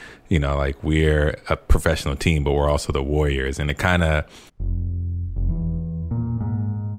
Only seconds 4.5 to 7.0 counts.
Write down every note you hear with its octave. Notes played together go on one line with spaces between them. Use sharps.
F1
F1
E2
A#2
G#2